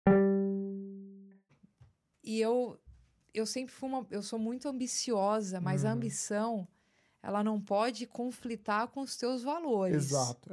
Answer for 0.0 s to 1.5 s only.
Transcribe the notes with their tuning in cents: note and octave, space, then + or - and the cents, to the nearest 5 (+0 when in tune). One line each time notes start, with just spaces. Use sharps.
G3 +0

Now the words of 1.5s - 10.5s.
E eu, eu sempre fui uma... Eu sou muito ambiciosa, mas Uhum. a ambição, ela não pode conflitar com os teus valores. Exato.